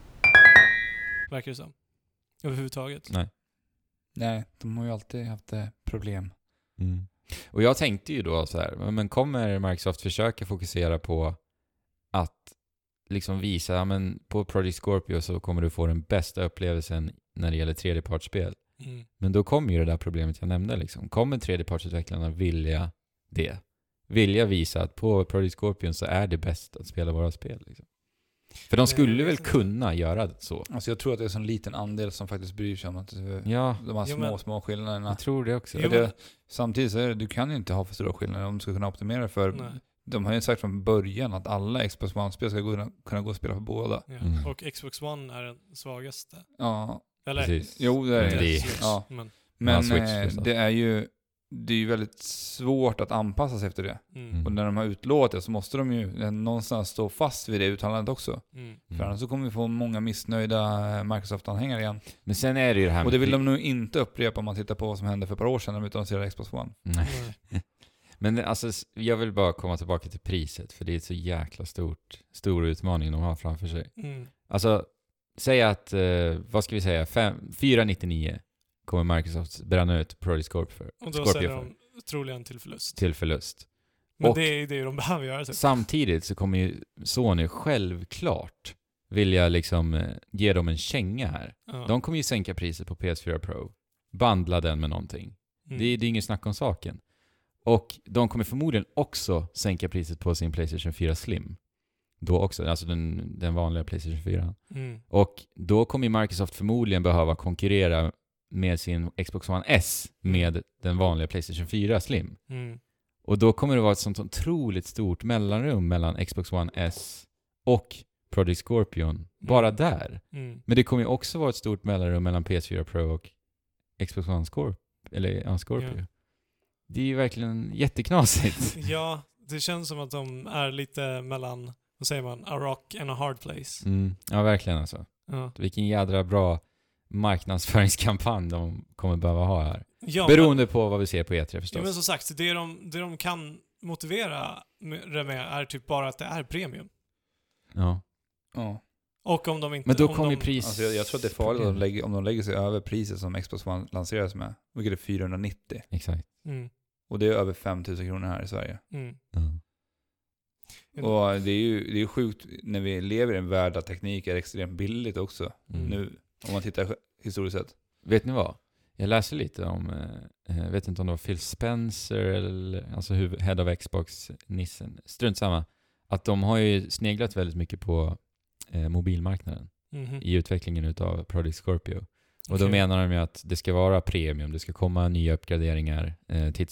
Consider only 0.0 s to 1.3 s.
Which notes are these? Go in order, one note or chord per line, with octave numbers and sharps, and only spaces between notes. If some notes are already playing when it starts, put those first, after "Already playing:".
D7
G#6
B6
A#6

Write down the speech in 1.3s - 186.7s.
verkar det som. Överhuvudtaget. Nej. Nej, de har ju alltid haft eh, problem. Mm. Och jag tänkte ju då så här, men kommer Microsoft försöka fokusera på att liksom visa, men på Project Scorpio så kommer du få den bästa upplevelsen när det gäller tredjepartsspel. Mm. Men då kommer ju det där problemet jag nämnde liksom. Kommer tredjepartsutvecklarna vilja det? Vilja visa att på Project Scorpion så är det bäst att spela våra spel liksom. För de skulle väl kunna göra så? Alltså jag tror att det är en sån liten andel som faktiskt bryr sig om att eh, Ja, de här Jo, små, men- små skillnaderna. jag tror det också. Jo, det, samtidigt så är det, du kan ju inte ha för stora skillnader om du ska kunna optimera för... Nej. De har ju sagt från början att alla Xbox One-spel ska kunna gå att spela för båda. Ja. Mm. Och Xbox One är den svagaste. Ja, Eller? Precis. jo det är Men det. Ja. Men, Men Switch eh, det är ju det är ju väldigt svårt att anpassa sig efter det. mm. Mm. Och när de har utlovat det så måste de ju någonstans stå fast vid det uttalandet också. Mm. Mm. För annars så kommer vi få många missnöjda Microsoft-anhängare igen. Men sen är det ju det här med... Och det vill de nog inte upprepa om man tittar på vad som hände för ett par år sedan när de utannonserade Xbox One. Nej. Men alltså, jag vill bara komma tillbaka till priset, för det är ett så jäkla stort, stor utmaning de har framför sig. Mm. Alltså, säg att, eh, vad ska vi säga, fem- 499 kommer Microsoft bränna ut Project Scorpio för, Och då säljer de troligen till förlust. till förlust. Men och- det är det de behöver göra. Typ. Samtidigt så kommer ju Sony självklart vilja liksom eh, ge dem en känga här. Ja. De kommer ju sänka priset på PS4 Pro, bandla den med någonting. Mm. Det, är- det är ingen snack om saken. Och de kommer förmodligen också sänka priset på sin Playstation 4 Slim. Då också, alltså den, den vanliga Playstation 4. Mm. Och då kommer ju Microsoft förmodligen behöva konkurrera med sin Xbox One S med den vanliga Playstation 4 Slim. Mm. Och då kommer det vara ett sånt otroligt stort mellanrum mellan Xbox One S och Project Scorpion bara där. Mm. Men det kommer ju också vara ett stort mellanrum mellan PS4 Pro och Xbox One Scorpio. Eller Scorpio. Ja. Det är ju verkligen jätteknasigt. Ja, det känns som att de är lite mellan, vad säger man, a rock and a hard place. Mm. Ja, verkligen alltså. Ja. Vilken jädra bra marknadsföringskampanj de kommer behöva ha här. Ja, Beroende på vad vi ser på E3 men, förstås. ja, men som sagt, det de, det de kan motivera med- det med är typ bara att det är premium. Ja. Ja. Och om de inte... Men då om kommer ju pris... Alltså jag, jag tror att det är farligt om de, lägger, om de lägger sig över priset som Xbox One lanseras med. Vilket är 490. Exakt. Mm, Och det är över 5000 kronor här i Sverige. mm. Mm. Och det är ju det är ju sjukt när vi lever i en värld där teknik är extremt billigt också. Mm. Nu, om man tittar historiskt sett. Vet ni vad? Jag läste lite om, eh, jag vet inte om det var Phil Spencer eller, alltså head of Xbox, nissen, strunt samma. Att de har ju sneglat väldigt mycket på eh, mobilmarknaden Mhm. i utvecklingen utav Project Scorpio. Och då Okej. menar de ju att det ska vara premium, det ska komma nya uppgraderingar eh, titt